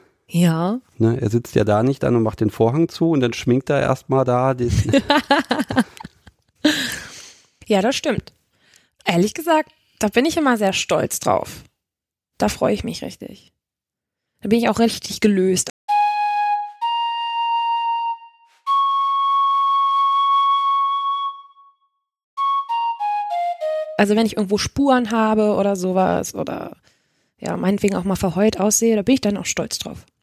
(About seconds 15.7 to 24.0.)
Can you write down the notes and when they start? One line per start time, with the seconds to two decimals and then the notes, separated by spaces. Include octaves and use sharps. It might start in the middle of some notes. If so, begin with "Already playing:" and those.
15.89 G#5
16.82 A#5
18.67 C#6
22.38 C#6
22.69 A#5
23.00 G#5
23.30 F5
23.61 D#5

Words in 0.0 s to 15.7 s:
Ja. Ne, er sitzt ja da nicht dann und macht den Vorhang zu und dann schminkt er erstmal da. ja, das stimmt. Ehrlich gesagt, da bin ich immer sehr stolz drauf. Da freue ich mich richtig. Da bin ich auch richtig gelöst.